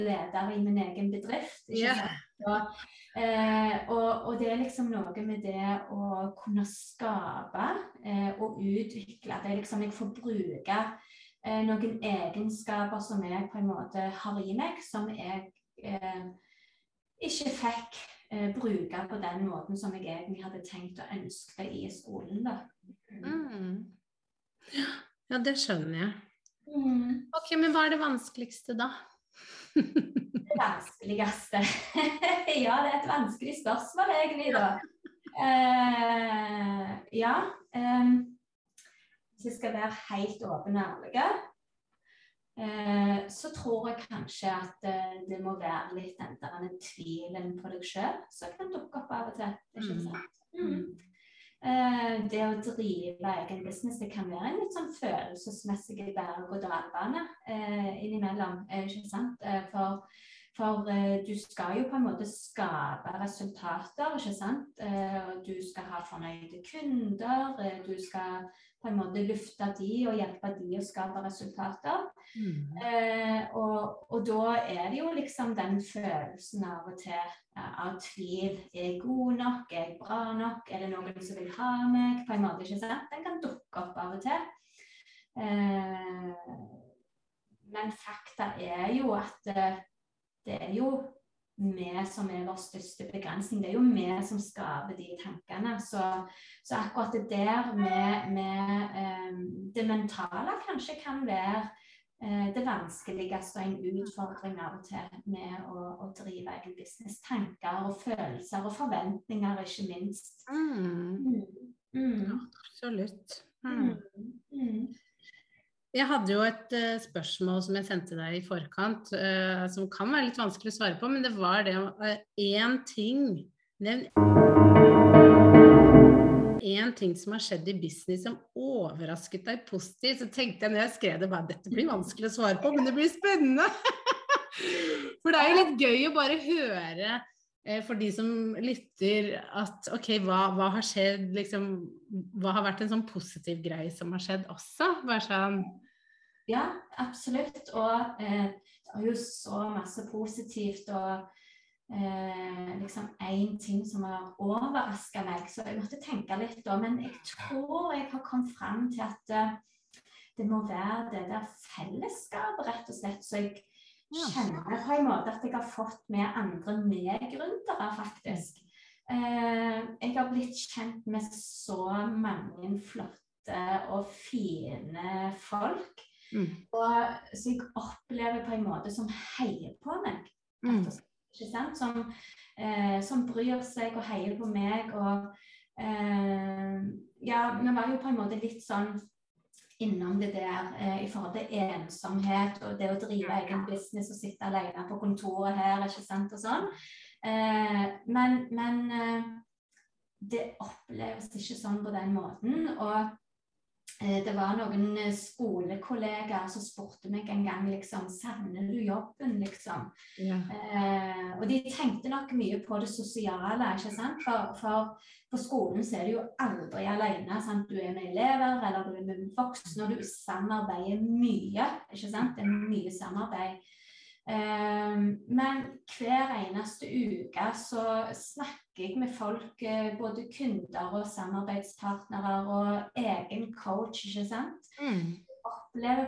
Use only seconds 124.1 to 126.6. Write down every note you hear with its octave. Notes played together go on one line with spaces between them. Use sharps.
G#2
D#3 A3 D#4
G#2
D#3 A3 D#4
G#2
D#3 A3 D#4
G#2
D#3 A3 D#4
C2
C3 D#3 A3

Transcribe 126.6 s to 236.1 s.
én ting som har skjedd i business som overrasket deg positivt. Så tenkte jeg når jeg skrev det, bare dette blir vanskelig å svare på, men det blir spennende! For det er jo litt gøy å bare høre for de som lytter at ok, hva, hva har skjedd, liksom Hva har vært en sånn positiv greie som har skjedd også? Bare sånn Ja, absolutt. Og eh, det er jo så masse positivt. Og eh, liksom én ting som har overraska meg, så jeg måtte tenke litt da. Men jeg tror jeg har kommet fram til at eh, det må være det der fellesskapet, rett og slett. Så jeg kjenner på en måte at jeg har fått med andre medgründere, faktisk. Eh, jeg har blitt kjent med så mange flotte og fine folk. Mm, Og, så jeg opplever på en måte som heier på meg. mm, Ikke sant? Som, eh, som bryr seg og heier på meg. Og eh, ja, vi var jo på en måte litt sånn innom det der eh, i forhold til ensomhet og det å drive egen business og sitte alene på kontoret her, ikke sant, og sånn. Eh, men men eh, det oppleves ikke sånn på den måten. Og det var noen eh, skolekollegaer som spurte meg en gang liksom Savner du jobben, liksom? ja. Eh, og de tenkte nok mye på det sosiale, ikke sant? For, for på skolen så er du jo aldri alene. Sant? Du er med elever eller du er med voksne, og du samarbeider mye. ikke sant? Det er mye samarbeid. Eh, men hver eneste uke så snakker jeg med folk, eh, både kunder og samarbeidspartnere og egen coach, ikke sant. Mm. Opplever